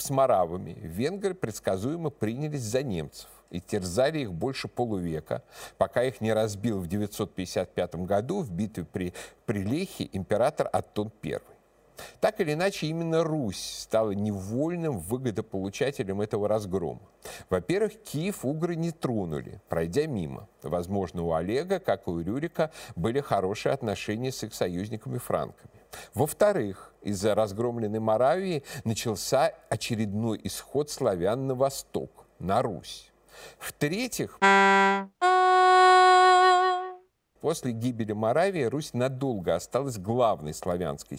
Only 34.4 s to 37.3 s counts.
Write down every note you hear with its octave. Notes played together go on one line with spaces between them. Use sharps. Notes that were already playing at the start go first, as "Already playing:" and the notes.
G3
F#4